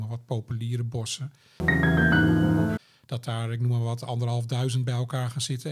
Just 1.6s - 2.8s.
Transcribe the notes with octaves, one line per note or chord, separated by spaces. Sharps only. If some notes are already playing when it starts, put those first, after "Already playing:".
Already playing: E2 F#3
C#3 A#6
E2 G#6
A#3 G6
G#2 F#6
F3
G#2
A3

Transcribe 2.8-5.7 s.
dat daar, ik noem maar wat, anderhalf duizend bij elkaar gaan zitten.